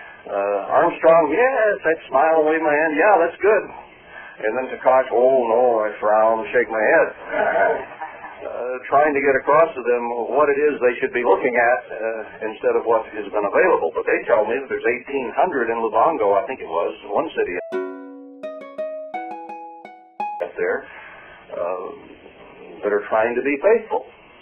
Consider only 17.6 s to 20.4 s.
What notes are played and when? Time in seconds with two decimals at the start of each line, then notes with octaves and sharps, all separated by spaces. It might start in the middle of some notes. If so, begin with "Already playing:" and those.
Already playing: E5
17.72 C#4 F#4 B4
18.43 D#5
18.61 C#5
18.78 D#5
19.14 E4 B4 F#5
19.31 G#5
19.49 G#5
19.85 F#5
20.20 G#5